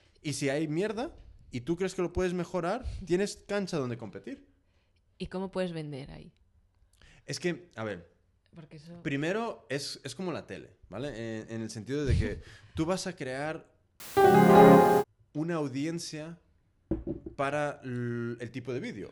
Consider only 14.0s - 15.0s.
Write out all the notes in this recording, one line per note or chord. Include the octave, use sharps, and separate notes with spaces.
G4
C#3 F3 G#3 F#4
G#4
G4
G#4